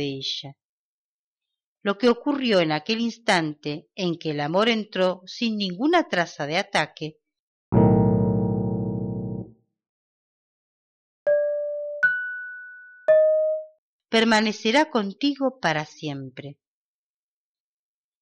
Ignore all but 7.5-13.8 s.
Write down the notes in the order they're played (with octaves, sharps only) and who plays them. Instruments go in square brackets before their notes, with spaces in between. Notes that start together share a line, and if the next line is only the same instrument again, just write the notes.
[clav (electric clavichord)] B1 A2 D#3
[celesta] D5
F#6
D#5